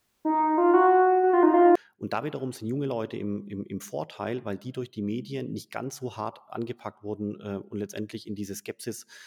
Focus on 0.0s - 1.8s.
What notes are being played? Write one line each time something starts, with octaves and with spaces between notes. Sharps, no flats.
D#4
F4
F#4
F#4
F4
D#4
F4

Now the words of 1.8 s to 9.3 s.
Und da wiederum sind junge Leute im, im, im Vorteil, weil die durch die Medien nicht ganz so hart angepackt wurden äh, und letztendlich in diese Skepsis